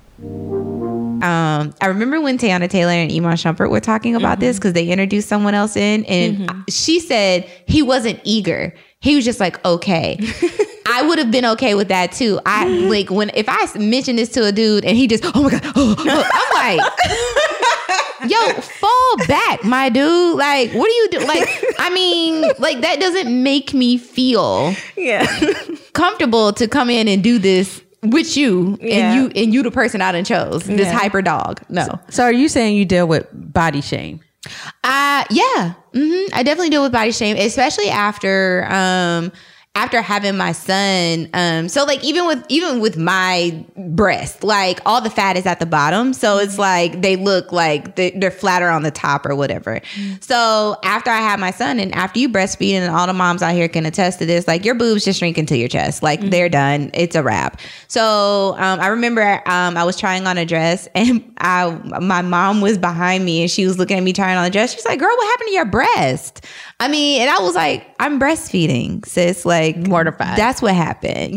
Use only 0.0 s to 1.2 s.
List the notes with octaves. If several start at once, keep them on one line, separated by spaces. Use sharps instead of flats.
G2 D#3 A#3
G4
A#2 A#3 F4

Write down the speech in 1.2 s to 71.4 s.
Um, I remember when Teyana Taylor and Iman Shumpert were talking about this mm-hmm. because they introduced someone else in, and mm-hmm. she said he wasn't eager. He was just like, okay. I would have been okay with that too. I mm-hmm. like when if I mention this to a dude and he just, oh my god, oh, oh," I'm like, yo, fall back, my dude. Like, what do you do? Like, I mean, like that doesn't make me feel Yeah. comfortable to come in and do this with you Yeah. and you and you the person I done chose this Yeah. hyper dog. No, So are you saying you deal with body shame? uh yeah, hmm I definitely deal with body shame, especially after um after having my son. Um, so like even with even with my breast, like all the fat is at the bottom, so it's like they look like they- they're flatter on the top or whatever. So after I had my son, and after you breastfeed, and all the moms out here can attest to this, like your boobs just shrink into your chest, like they're done. It's a wrap. So um, I remember um, I was trying on a dress, and I my mom was behind me, and she was looking at me trying on the dress. She's like, "Girl, what happened to your breast?" I mean, and I was like, "I'm breastfeeding, sis." Like Mortified. That's what happened.